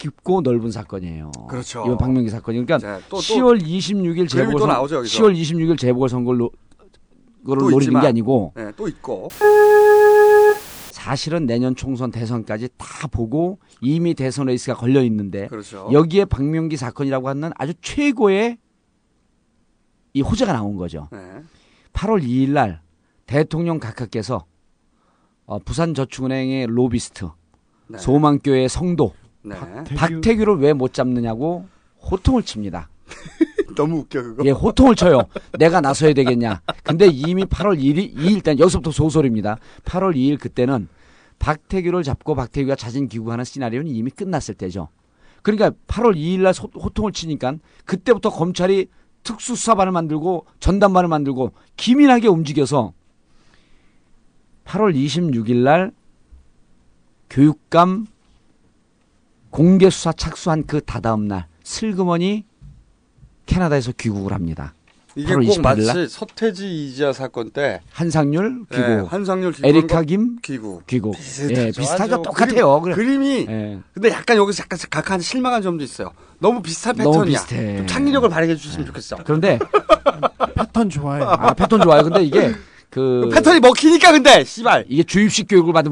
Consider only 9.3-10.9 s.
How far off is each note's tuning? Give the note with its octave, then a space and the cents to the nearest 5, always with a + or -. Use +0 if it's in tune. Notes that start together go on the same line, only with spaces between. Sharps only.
G#4 +15